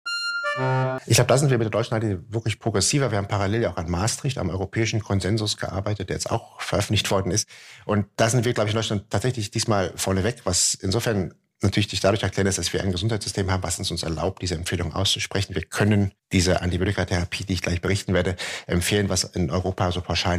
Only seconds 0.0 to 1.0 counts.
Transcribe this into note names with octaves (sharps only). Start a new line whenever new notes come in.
F6
D5
C3